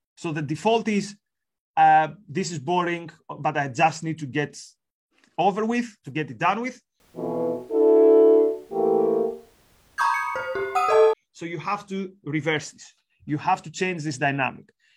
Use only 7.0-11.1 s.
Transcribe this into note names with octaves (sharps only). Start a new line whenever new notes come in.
F2 B2 E3
D4 E4 F#4 A4
E3 A3 A#3 G4
A#5 B5 C#6 D#6 G6 G#6
C#7
C5
G4
F#5 D#6 E6 D#7
A4 D#5 A5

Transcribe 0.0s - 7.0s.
So the default is uh, this is boring, but I just need to get over with, to get it done with.